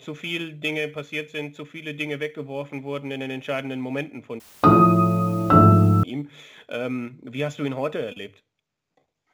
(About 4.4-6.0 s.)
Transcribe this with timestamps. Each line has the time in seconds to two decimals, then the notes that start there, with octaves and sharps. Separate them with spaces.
4.63 A2 F3 A3 D4 D#6
5.50 G#2 F3 A3 D4 E6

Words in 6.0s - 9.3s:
ihm. Ähm, wie hast du ihn heute erlebt?